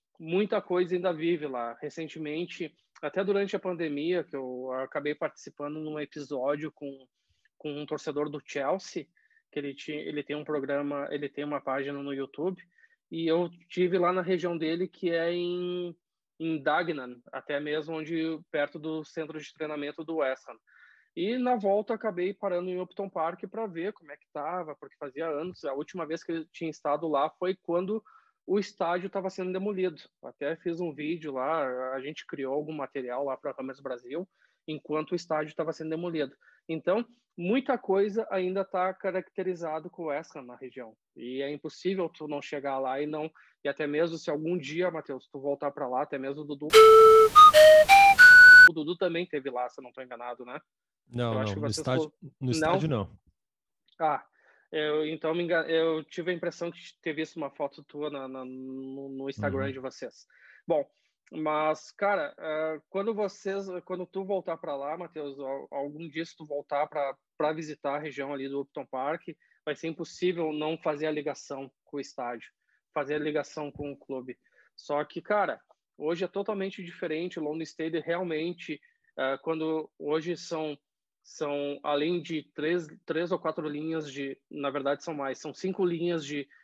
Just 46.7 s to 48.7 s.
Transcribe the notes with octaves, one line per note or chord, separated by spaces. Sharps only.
A4
D#6
D#5
G5
F#6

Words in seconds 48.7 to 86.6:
o Dudu também teve lá, se eu não estou enganado, né? Não, não no, estádio, no estádio não. Ah, eu, então me engan... eu tive a impressão que ter visto uma foto tua na, na no, no, Instagram uhum. de vocês. Bom, mas cara, uh, quando vocês, quando tu voltar para lá, Matheus, algum dia se tu voltar para visitar a região ali do Upton Park, vai ser impossível não fazer a ligação com o estádio, fazer a ligação com o clube. Só que, cara, hoje é totalmente diferente. O London Stadium realmente, uh, quando hoje são são além de três, três ou quatro linhas de, na verdade são mais, são cinco linhas de,